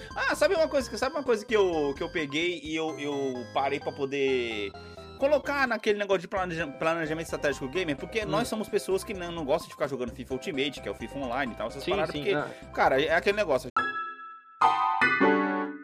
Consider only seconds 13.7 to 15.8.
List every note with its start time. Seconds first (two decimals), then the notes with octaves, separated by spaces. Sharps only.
13.76 E6 G#6
14.61 F#5 G5 A5 B5 C6 D#6
15.01 D6 F#6 A6 B6 C7 D#7
15.20 G3 C#4 D4 F#4 A4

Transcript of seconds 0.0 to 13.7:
Ah, sabe uma coisa que sabe uma coisa que eu, que eu peguei e eu, eu parei pra poder colocar naquele negócio de planeja- planejamento estratégico gamer, porque Hum. nós somos pessoas que não, não gostam de ficar jogando FIFA Ultimate, que é o FIFA Online e tal, essas Sim, paradas, sim. porque, ah. cara, é aquele negócio.